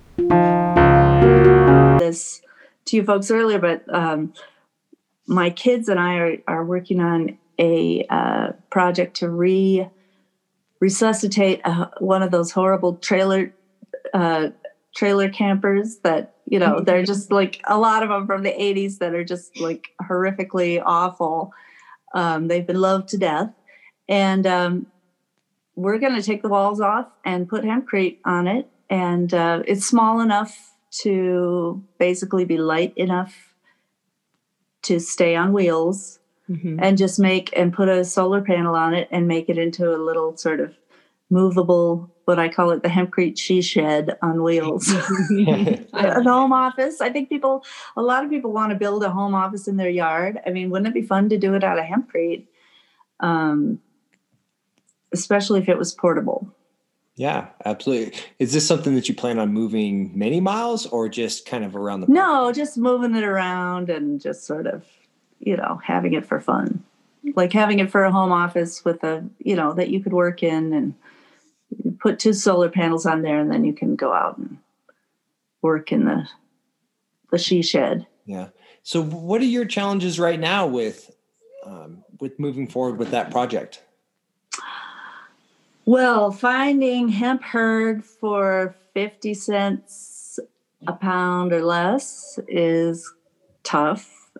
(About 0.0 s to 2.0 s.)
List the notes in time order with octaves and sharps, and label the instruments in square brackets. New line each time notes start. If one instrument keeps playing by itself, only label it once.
[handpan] F4
[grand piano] F3 [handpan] D#4
[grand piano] C#2 [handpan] F4
[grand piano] A#3 [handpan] F#4
[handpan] F4
F#4
[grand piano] C#3 [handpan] F#4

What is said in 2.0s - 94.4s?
this to you folks earlier, but um, my kids and I are, are working on a uh, project to re resuscitate a, one of those horrible trailer uh, trailer campers that you know they're just like a lot of them from the 80s that are just like horrifically awful. Um, they've been loved to death. And um, we're going to take the walls off and put hempcrete on it and uh, it's small enough to basically be light enough to stay on wheels mm-hmm. and just make and put a solar panel on it and make it into a little sort of movable what I call it the hempcrete she shed on wheels. a home office. I think people a lot of people want to build a home office in their yard. I mean, wouldn't it be fun to do it out of hempcrete? Um, especially if it was portable. Yeah, absolutely. Is this something that you plan on moving many miles or just kind of around the park? No, just moving it around and just sort of, you know, having it for fun. Like having it for a home office with a, you know, that you could work in and put two solar panels on there and then you can go out and work in the the she shed. Yeah. So what are your challenges right now with um, with moving forward with that project? Well, finding hemp hurd for 50 cents a pound or less is tough.